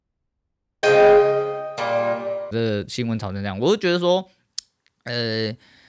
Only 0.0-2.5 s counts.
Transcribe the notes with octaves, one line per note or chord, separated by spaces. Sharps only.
C#3 F3 G#3 D#5 G5
A#2 G3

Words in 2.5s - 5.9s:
这个新闻炒成这样，我就觉得说，呃。